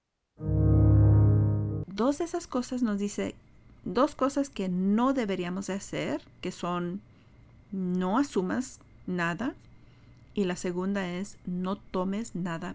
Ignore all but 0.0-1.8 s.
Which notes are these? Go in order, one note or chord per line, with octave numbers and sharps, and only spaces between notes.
C#2 G#2 D#3